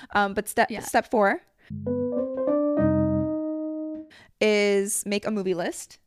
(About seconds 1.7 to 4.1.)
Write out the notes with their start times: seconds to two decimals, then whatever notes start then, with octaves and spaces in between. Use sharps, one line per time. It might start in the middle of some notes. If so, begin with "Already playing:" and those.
Already playing: G2 D3 G#3
1.87 B3 B4
2.12 D5
2.17 C4 C5
2.37 C5
2.47 D4 D5
2.77 F2 C3 G3 C4 D#4 D#5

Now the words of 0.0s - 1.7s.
Um, but step Yeah. step four